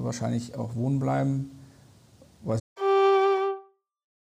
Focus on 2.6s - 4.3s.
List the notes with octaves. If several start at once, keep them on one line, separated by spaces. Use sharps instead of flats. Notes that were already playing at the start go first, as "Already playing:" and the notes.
G4